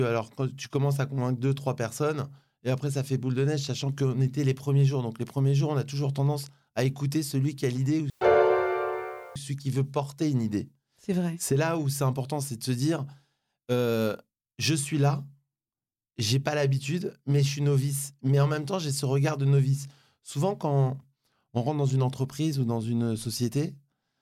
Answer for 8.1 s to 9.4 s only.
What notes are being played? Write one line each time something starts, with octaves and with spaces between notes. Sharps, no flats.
F#4 A4 A#4 C5 D5 F5